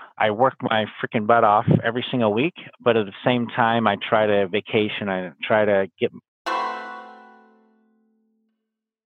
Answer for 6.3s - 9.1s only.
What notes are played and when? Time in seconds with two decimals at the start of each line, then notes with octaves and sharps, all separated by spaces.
6.46 A3 C4 F#4 B4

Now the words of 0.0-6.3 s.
I work my freaking butt off every single week, but at the same time, I try to vacation. I try to get